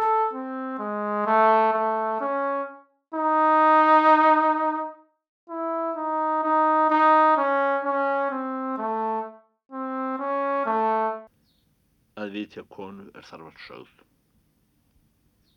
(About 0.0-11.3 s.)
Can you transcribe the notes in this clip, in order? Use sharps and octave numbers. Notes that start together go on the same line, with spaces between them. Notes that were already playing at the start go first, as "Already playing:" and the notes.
Already playing: A4
C4
G#3
A3
A3
C#4
D#4
E4
D#4
D#4
D#4
C#4
C#4
C4
A3
C4
C#4
A3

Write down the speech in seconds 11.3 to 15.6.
að vitja konu er þarfart sögð.